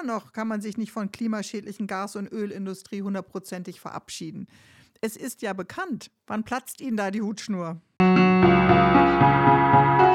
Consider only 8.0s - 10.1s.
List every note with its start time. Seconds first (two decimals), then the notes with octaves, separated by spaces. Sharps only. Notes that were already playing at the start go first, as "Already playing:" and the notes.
Already playing: F#3
8.16 F#3
8.42 C#2
8.69 C#2
8.94 C#4
9.21 C#3
9.47 C#3
9.73 C#3
9.99 F#4